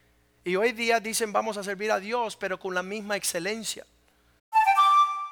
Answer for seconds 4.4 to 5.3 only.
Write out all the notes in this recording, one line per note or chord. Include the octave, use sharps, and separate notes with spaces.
A5
G5
D6